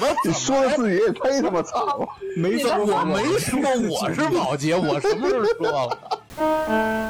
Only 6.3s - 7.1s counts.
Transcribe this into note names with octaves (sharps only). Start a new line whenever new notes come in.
D#4
A3